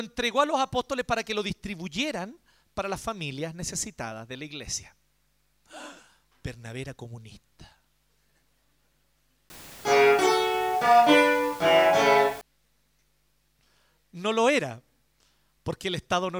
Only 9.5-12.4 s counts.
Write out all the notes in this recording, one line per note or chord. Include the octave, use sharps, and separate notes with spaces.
C#3 A#3 G#4
F#4 A4
A#3
D4 B4
F#2 E3
C#3 A3 C#4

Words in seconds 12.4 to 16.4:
No lo era, porque el Estado no